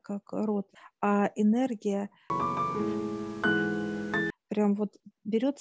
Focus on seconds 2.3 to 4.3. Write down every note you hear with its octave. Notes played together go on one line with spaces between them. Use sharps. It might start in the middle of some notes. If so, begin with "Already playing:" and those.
Already playing: F#2 C#3 E3 B5 C#6
D6
D6
A2 G#3
G#2 E3 G#3 F#6
E3 G#3 A6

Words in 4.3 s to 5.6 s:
прям вот берет,